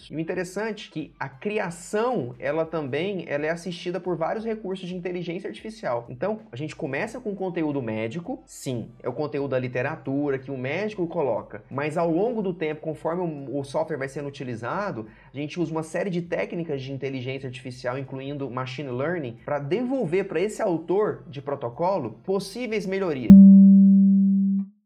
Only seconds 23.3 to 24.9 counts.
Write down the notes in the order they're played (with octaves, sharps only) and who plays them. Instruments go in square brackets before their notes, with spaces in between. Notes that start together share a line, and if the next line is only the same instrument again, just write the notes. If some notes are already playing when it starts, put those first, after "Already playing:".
Already playing: [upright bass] G3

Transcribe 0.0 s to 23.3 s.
isso. E o interessante é que a criação, ela também ela é assistida por vários recursos de inteligência artificial. Então, a gente começa com conteúdo médico, sim, é o conteúdo da literatura que o médico coloca, mas ao longo do tempo, conforme o software vai sendo utilizado, a gente usa uma série de técnicas de inteligência artificial, incluindo machine learning, para devolver para esse autor de protocolo possíveis melhorias.